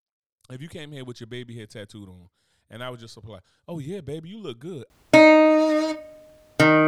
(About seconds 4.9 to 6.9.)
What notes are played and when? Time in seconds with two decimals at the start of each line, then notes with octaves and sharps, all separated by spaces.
5.13 D#4
6.60 D#3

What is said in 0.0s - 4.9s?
if you came here with your baby head tattooed on, and I would just apply, oh yeah, baby, you look good.